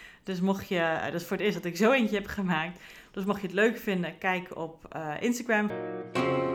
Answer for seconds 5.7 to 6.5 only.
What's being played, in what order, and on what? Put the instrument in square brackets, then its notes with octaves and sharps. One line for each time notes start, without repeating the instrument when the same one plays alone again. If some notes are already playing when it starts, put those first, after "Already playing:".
Already playing: [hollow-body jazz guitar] A#2 F#3 A#3 D#4 F#4
F2 C#3 F3 C4 F#4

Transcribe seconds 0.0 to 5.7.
Dus mocht je, eh, dat is voor het eerst dat ik zo eentje heb gemaakt. Dus mocht je het leuk vinden, kijk op uh, Instagram.